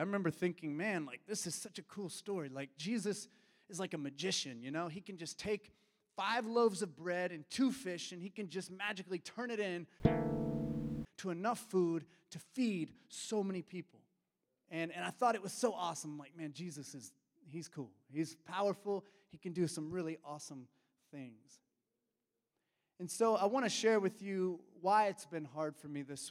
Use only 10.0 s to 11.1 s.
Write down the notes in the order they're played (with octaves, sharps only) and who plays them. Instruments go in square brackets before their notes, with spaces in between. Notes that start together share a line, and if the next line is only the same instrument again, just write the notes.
[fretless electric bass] D3 E3 A3 A#3